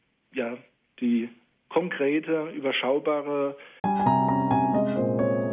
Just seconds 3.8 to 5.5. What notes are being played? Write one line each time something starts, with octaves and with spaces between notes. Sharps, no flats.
G3 G#5
G#5
C3 A#5
C#4 A#5
C3 G#5
G#3 D#5
A#2 C5
C4 C#5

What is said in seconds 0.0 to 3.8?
ja, die konkrete, überschaubare,